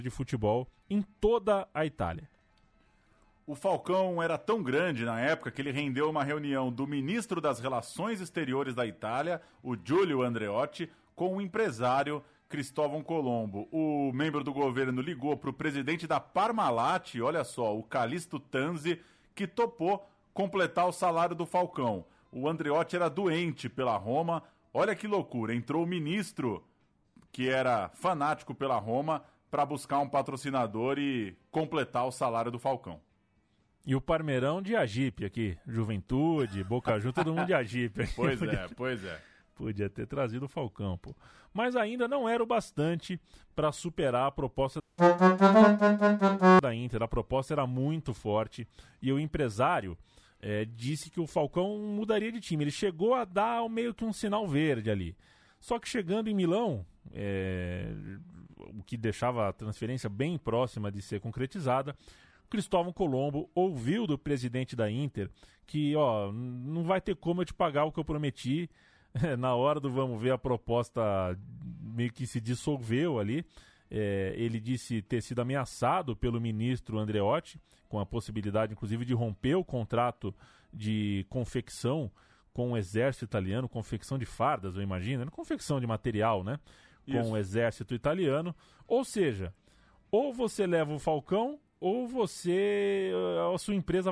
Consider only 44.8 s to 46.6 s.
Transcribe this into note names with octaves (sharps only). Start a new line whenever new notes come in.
F3
F#3
G3
A3
G#3
G#3
G#3
G3
F#3